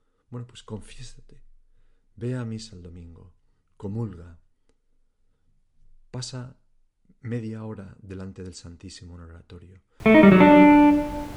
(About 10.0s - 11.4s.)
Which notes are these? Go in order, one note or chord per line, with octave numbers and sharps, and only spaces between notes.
A3
D#4
G3
F#3
D4